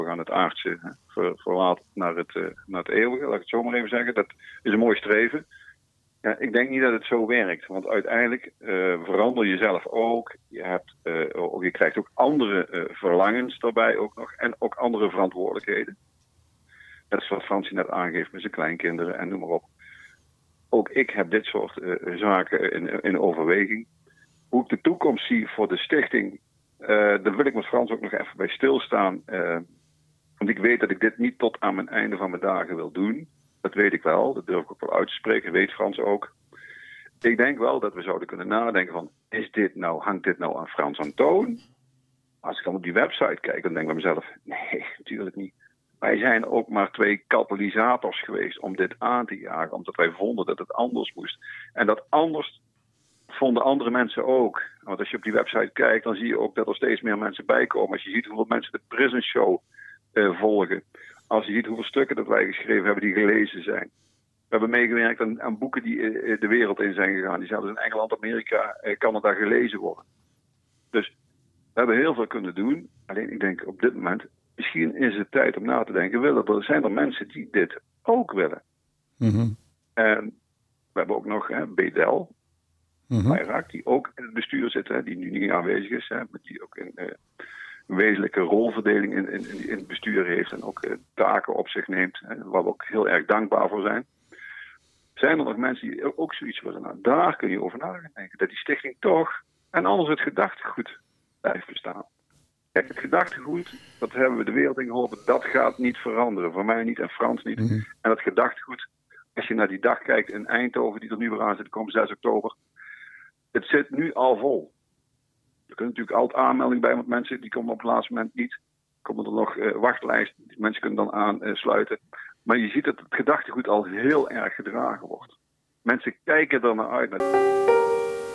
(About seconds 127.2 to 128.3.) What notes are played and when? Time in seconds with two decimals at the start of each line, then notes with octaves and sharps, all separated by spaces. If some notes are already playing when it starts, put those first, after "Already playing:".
Already playing: C#4 G4
127.34 G4
127.68 A#4